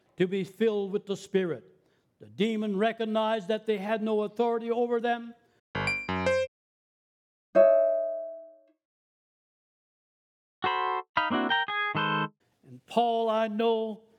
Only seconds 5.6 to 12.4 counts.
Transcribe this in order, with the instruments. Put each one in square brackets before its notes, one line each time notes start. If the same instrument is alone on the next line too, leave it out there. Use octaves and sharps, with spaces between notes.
[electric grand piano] G1
D7
F#2
C5
[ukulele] D#4 C#5 E5
[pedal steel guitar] F#4 A4 C5 B5
D#4 F5 B5
A#3 C4 D4 E4 F#4
A#4 G5 A#5
G#4 G#5
D#3 G#3 A4 B4 C5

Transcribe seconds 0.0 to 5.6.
to be filled with the Spirit. The demon recognized that they had no authority over them.